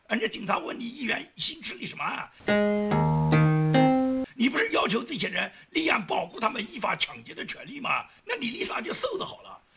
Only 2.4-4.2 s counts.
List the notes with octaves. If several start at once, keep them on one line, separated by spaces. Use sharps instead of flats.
G#3
D#2
D#3
C4